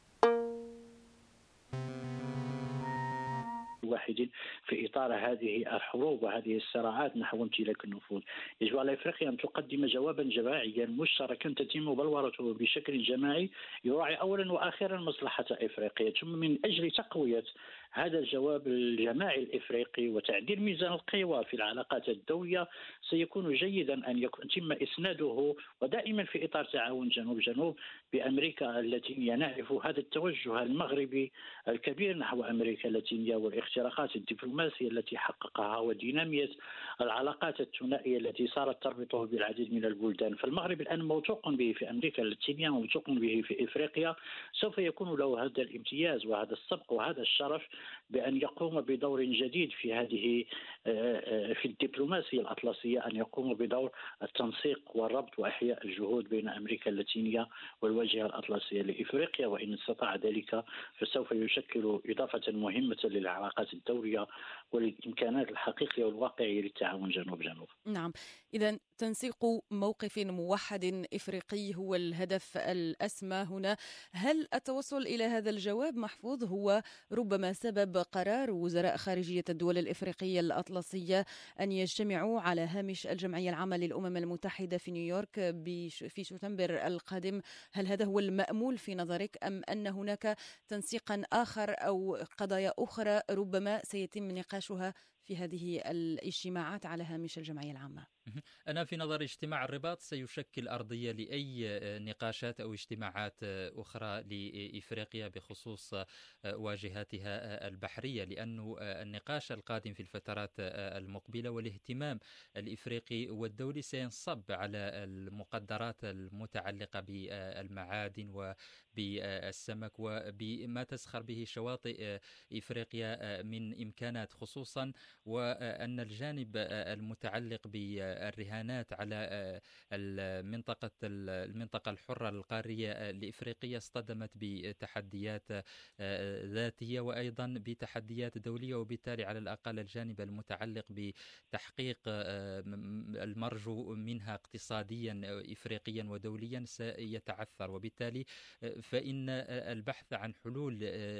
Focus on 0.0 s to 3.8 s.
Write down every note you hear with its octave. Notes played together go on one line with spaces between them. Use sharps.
A#3
C3 B3
C#3
A#5
A#3